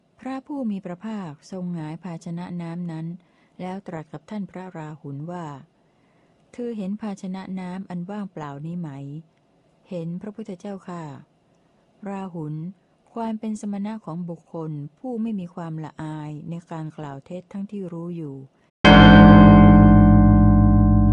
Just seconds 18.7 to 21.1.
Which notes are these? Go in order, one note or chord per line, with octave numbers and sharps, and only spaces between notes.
A1 G#2 D4 F#5 C6 G6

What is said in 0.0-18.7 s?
พระผู้มีพระภาคทรงหงายภาชนะน้ำนั้นแล้วตรัสกับท่านพระราหุลว่าเธอเห็นภาชนะน้ำอันว่างเปล่านี้ไหมเห็นพระพุทธเจ้าค่ะราหุลความเป็นสมณะของบุคคลผู้ไม่มีความละอายในการกล่าวเท็จทั้งที่รู้อยู่